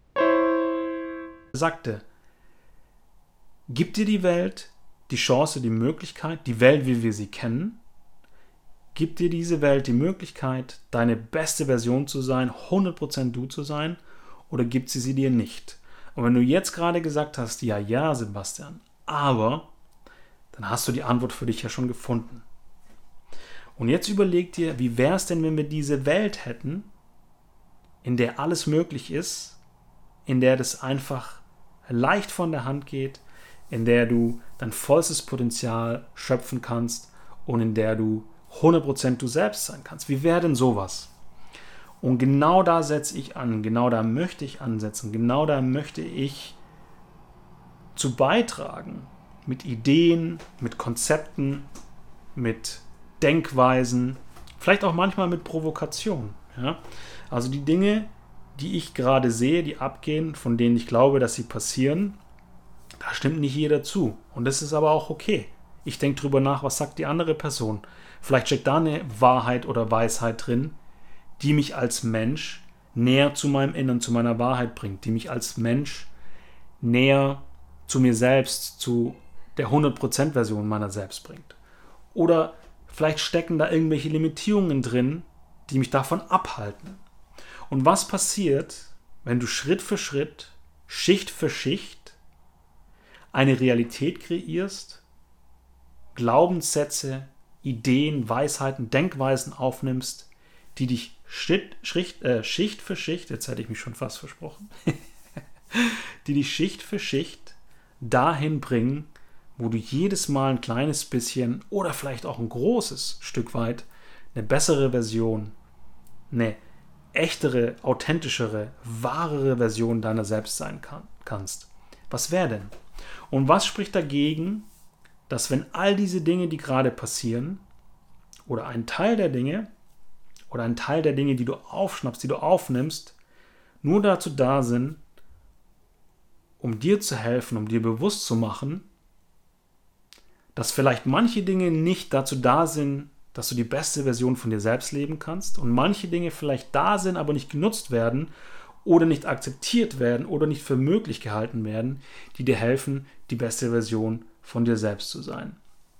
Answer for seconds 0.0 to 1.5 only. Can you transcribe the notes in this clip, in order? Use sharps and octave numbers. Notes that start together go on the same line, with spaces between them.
E4 C5 C#5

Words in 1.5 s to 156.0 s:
sagte. Gibt dir die Welt die Chance, die Möglichkeit, die Welt, wie wir sie kennen, gibt dir diese Welt die Möglichkeit, deine beste Version zu sein, 100% du zu sein, oder gibt sie sie dir nicht? Und wenn du jetzt gerade gesagt hast, ja, ja, Sebastian, aber, dann hast du die Antwort für dich ja schon gefunden. Und jetzt überleg dir, wie wäre es denn, wenn wir diese Welt hätten, in der alles möglich ist, in der das einfach leicht von der Hand geht, in der du dein vollstes Potenzial schöpfen kannst und in der du 100% du selbst sein kannst. Wie wäre denn sowas? Und genau da setze ich an, genau da möchte ich ansetzen, genau da möchte ich zu beitragen mit Ideen, mit Konzepten, mit Denkweisen, vielleicht auch manchmal mit Provokation. Ja? Also die Dinge, die ich gerade sehe, die abgehen, von denen ich glaube, dass sie passieren, stimmt nicht jeder zu. Und das ist aber auch okay. Ich denke drüber nach, was sagt die andere Person. Vielleicht steckt da eine Wahrheit oder Weisheit drin, die mich als Mensch näher zu meinem Innern, zu meiner Wahrheit bringt, die mich als Mensch näher zu mir selbst, zu der 100% Version meiner selbst bringt. Oder vielleicht stecken da irgendwelche Limitierungen drin, die mich davon abhalten. Und was passiert, wenn du Schritt für Schritt, Schicht für Schicht eine Realität kreierst, Glaubenssätze, Ideen, Weisheiten, Denkweisen aufnimmst, die dich Schritt, Schicht, äh, Schicht für Schicht, jetzt hätte ich mich schon fast versprochen, die dich Schicht für Schicht dahin bringen, wo du jedes Mal ein kleines bisschen oder vielleicht auch ein großes Stück weit eine bessere Version, eine echtere, authentischere, wahrere Version deiner selbst sein kann, kannst. Was wäre denn? Und was spricht dagegen, dass wenn all diese Dinge, die gerade passieren, oder ein Teil der Dinge, oder ein Teil der Dinge, die du aufschnappst, die du aufnimmst, nur dazu da sind, um dir zu helfen, um dir bewusst zu machen, dass vielleicht manche Dinge nicht dazu da sind, dass du die beste Version von dir selbst leben kannst und manche Dinge vielleicht da sind, aber nicht genutzt werden oder nicht akzeptiert werden oder nicht für möglich gehalten werden, die dir helfen, die beste Version von dir selbst zu sein.